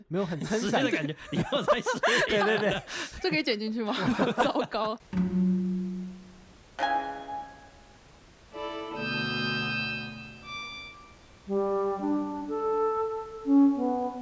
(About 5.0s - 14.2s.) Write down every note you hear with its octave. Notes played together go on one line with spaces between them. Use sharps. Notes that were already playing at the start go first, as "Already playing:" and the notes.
F#3 F4
C#3 E3 G#3 G#5
E4 A4 D5
D2 B2 D#6 E6 G6
D6
G3
D4
A4
C#4
B3